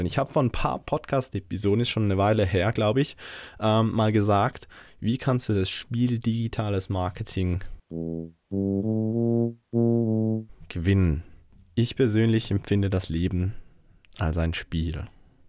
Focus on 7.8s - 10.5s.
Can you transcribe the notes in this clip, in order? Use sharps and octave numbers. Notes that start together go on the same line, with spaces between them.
E2
G2
A2
A#2
A#2
A2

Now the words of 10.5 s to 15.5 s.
gewinnen? Ich persönlich empfinde das Leben als ein Spiel.